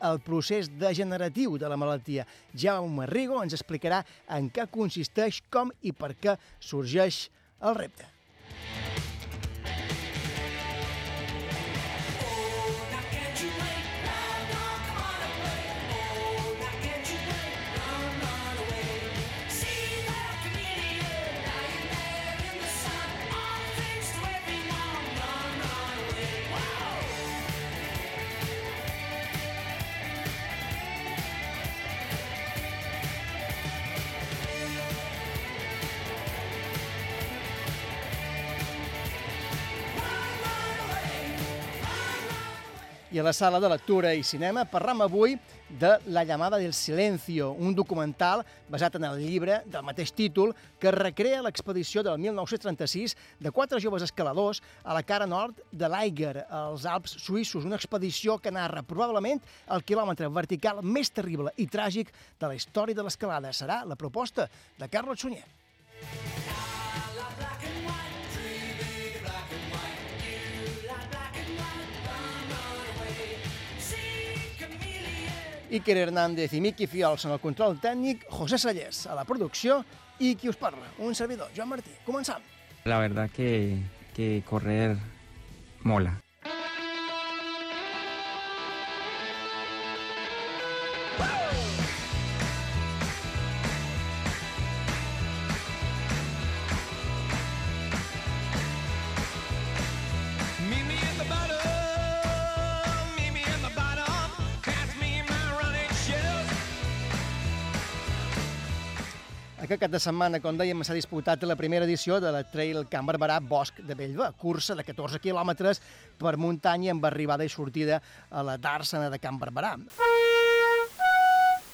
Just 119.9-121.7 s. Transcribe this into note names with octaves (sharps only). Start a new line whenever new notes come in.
A#4
F#5